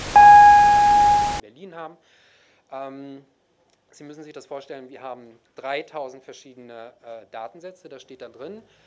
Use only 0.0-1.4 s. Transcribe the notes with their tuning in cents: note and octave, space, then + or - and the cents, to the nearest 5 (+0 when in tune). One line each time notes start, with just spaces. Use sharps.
G#5 -10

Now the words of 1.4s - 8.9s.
Berlin haben. Ähm, Sie müssen sich das vorstellen, wir haben 3000 verschiedene äh, Datensätze, da steht dann drin,